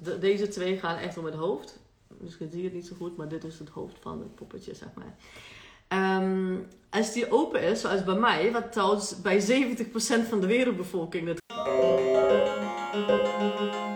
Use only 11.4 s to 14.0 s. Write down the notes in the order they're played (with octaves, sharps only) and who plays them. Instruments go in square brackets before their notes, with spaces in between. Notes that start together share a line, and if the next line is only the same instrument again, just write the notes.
[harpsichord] A#3
[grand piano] D#5
[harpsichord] C3 [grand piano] C#5
[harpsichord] F3 [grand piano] C5
[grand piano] C#5
[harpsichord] C3
[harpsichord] C#4 [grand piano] D#5
[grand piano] C#5
[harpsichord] G#3 [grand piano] C5
[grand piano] C#5
[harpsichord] C#4
A#2
C#4
G#3
[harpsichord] G#3 [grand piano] C5
[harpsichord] F4
G#3
G#3
F4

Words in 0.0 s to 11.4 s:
deze twee gaan echt om het hoofd. Misschien zie je het niet zo goed, maar dit is het hoofd van het poppetje, zeg maar. Ehm, als die open is, zoals bij mij, wat trouwens bij 70% van de wereldbevolking het